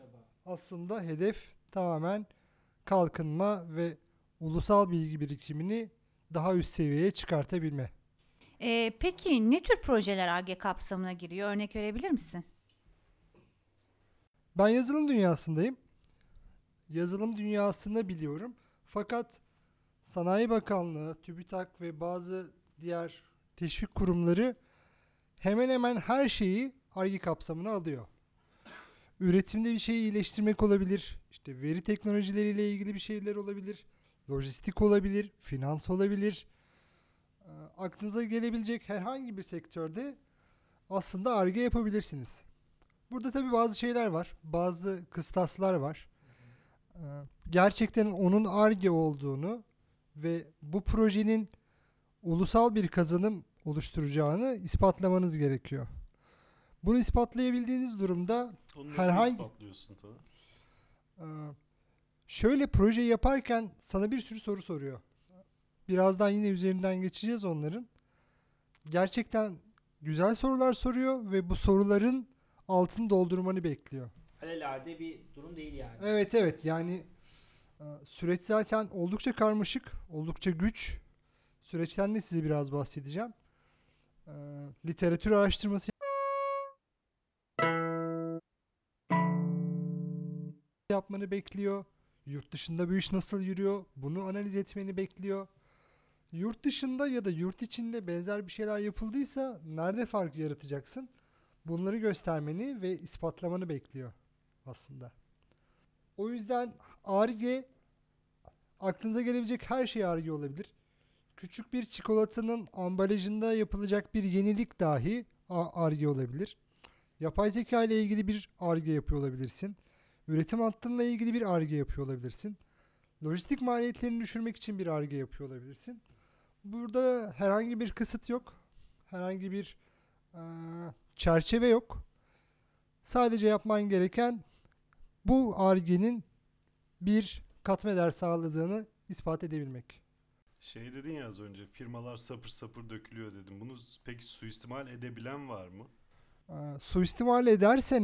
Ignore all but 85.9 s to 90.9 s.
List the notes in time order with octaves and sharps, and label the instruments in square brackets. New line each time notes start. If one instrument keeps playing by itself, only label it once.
[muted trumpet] C#5
[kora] E3 E5
[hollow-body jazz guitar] D3 F3 E5 B5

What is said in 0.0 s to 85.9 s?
çaba. Aslında hedef tamamen kalkınma ve ulusal bilgi birikimini daha üst seviyeye çıkartabilme. Ee, peki ne tür projeler ARGE kapsamına giriyor? Örnek verebilir misin? Ben yazılım dünyasındayım. Yazılım dünyasını biliyorum. Fakat Sanayi Bakanlığı, TÜBİTAK ve bazı diğer teşvik kurumları hemen hemen her şeyi ARGE kapsamına alıyor. Üretimde bir şeyi iyileştirmek olabilir. İşte veri teknolojileriyle ilgili bir şeyler olabilir. Lojistik olabilir, finans olabilir. Ee, Aklınıza gelebilecek herhangi bir sektörde aslında ARGE yapabilirsiniz. Burada tabii bazı şeyler var. Bazı kıstaslar var. Ee, Gerçekten onun ARGE olduğunu ve bu projenin ulusal bir kazanım oluşturacağını ispatlamanız gerekiyor. Bunu ispatlayabildiğiniz durumda Onu Herhangi- ispatlıyorsun tabii? e, şöyle proje yaparken sana bir sürü soru soruyor. Birazdan yine üzerinden geçeceğiz onların. gerçekten güzel sorular soruyor ve bu soruların altını doldurmanı bekliyor. Alelade bir durum değil yani. Evet evet yani süreç zaten oldukça karmaşık, oldukça güç. Süreçten de size biraz bahsedeceğim. E, Literatür araştırması